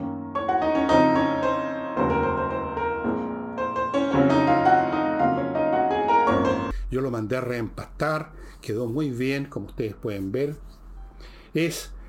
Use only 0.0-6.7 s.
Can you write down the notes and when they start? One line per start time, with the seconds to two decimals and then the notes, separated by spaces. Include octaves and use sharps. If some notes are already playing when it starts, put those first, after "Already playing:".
Already playing: F#2 D#3 A#3 C#4
0.35 C#5 C#6
0.48 F#4 F#5
0.62 D#4 D#5
0.75 C#4 C#5
0.89 F2 C#3 F3 C4 D#4 D#5
1.15 C#4 C#5
1.43 C5
1.96 F1 D#2 C#3 F#3 C#4 C5
2.10 A#4
2.23 C5
2.37 C5
2.51 C5
2.77 A#4
3.04 A#1 A#2 G#3 C4
3.58 C5
3.76 C5
3.94 C#4 C#5
4.11 F2 C#3 F#3 C#4 C#5
4.30 D#4 D#5
4.47 F4 F5
4.65 F#4 F#5
4.92 D#4 D#5
5.19 F2 C#3 F#3 A#3 F4 F5
5.37 C#4 C#5
5.55 D#4 D#5
5.73 F#4 F#5
5.91 G#4 G#5
6.08 A#4 A#5
6.26 G#1 F#2 F3 A#3 C#5 C#6
6.45 C5 C6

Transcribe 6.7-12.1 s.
Yo lo mandé a reempastar, quedó muy bien, como ustedes pueden ver. Es